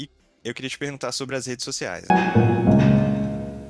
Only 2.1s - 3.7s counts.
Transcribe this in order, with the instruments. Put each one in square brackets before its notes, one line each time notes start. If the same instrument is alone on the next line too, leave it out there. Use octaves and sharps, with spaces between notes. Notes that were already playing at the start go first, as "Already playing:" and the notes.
Already playing: [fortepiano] F#3 F#5 G#5
A#2
C#2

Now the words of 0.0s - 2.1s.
Eu queria te perguntar sobre as redes sociais,